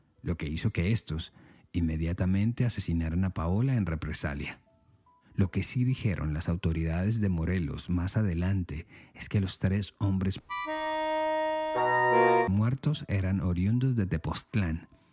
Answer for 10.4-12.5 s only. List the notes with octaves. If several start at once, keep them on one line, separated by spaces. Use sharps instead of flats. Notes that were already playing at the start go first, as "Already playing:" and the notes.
B5 D6
D#4
B2 A#5
A#3 F4 A#4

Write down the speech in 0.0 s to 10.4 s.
lo que hizo que estos inmediatamente asesinaran a Paola en represalia. Lo que sí dijeron las autoridades de Morelos más adelante es que los tres hombres